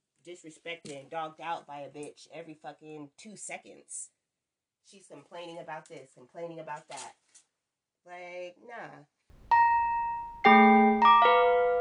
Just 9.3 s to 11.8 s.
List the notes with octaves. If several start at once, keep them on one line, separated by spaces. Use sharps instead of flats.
A#5
A3 G#4 G5 C7
A#5 D6
B4 F5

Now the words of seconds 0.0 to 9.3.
disrespected and dogged out by a bitch every fucking two seconds. She's complaining about this, complaining about that. Like, nah.